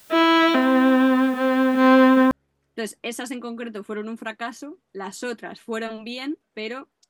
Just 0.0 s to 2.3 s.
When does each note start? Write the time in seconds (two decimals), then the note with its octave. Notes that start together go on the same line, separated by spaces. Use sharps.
0.12 E4
0.54 C4
1.36 C4
1.77 C4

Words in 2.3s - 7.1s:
Entonces, esas en concreto fueron un fracaso, las otras fueron bien, pero